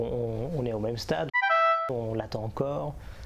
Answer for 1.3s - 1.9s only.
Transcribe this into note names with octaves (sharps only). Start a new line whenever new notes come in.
B5
G5
E5